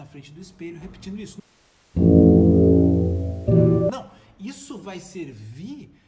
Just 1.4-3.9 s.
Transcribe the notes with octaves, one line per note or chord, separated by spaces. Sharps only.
A1 F2 A2
A#2 E3 F#4 G4 D5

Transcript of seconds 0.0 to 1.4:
frente do espelho repetindo isso.